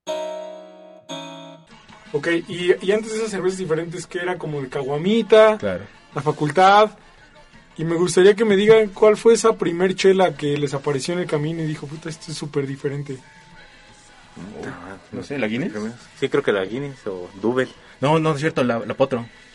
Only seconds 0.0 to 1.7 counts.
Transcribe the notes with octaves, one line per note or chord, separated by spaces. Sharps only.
F#3 D#4 E4 A#4 D#5
E3 C#4 D#4